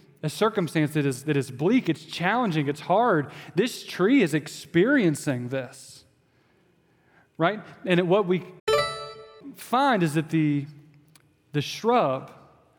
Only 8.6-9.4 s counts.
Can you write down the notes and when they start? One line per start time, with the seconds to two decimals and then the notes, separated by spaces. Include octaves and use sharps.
8.68 A4
8.73 D5
8.78 E5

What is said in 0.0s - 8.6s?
a circumstance that is, that is bleak, it's challenging, it's hard. This tree is experiencing this, right? And what we